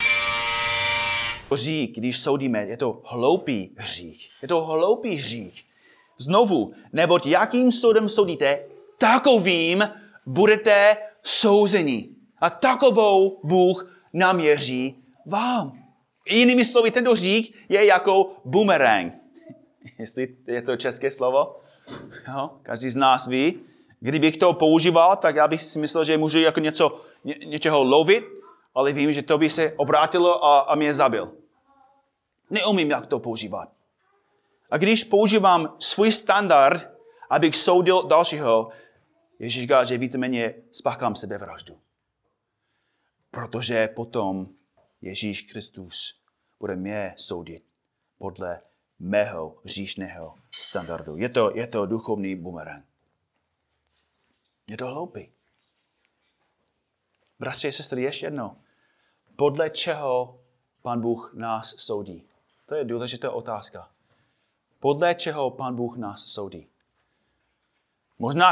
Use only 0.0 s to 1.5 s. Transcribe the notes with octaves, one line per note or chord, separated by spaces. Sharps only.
A#4 D5